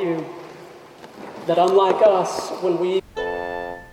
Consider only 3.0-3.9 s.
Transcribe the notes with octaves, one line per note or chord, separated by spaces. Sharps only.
F2 A4 B4 A5